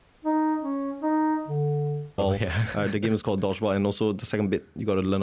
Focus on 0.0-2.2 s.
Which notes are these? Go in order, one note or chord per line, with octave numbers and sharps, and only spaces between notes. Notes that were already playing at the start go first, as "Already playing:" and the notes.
D#4
C#4
D#4
D3